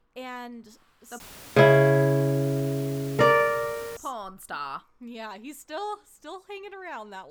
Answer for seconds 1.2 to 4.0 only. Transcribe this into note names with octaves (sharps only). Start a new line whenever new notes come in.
C#3 E4
A#4 D5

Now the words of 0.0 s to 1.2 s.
And the